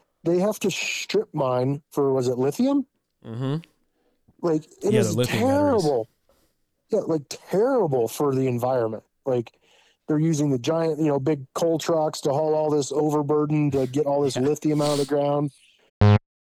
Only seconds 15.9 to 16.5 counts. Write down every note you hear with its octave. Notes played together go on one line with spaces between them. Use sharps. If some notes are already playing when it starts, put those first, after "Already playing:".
G#2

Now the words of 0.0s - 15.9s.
they have to strip mine for was it lithium? Mm-hmm. Like it Yeah, is lithium batteries. terrible. Yeah, like terrible for the environment. Like they're using the giant, you know, big coal trucks to haul all this overburden to get all this Yeah. lithium out of the ground.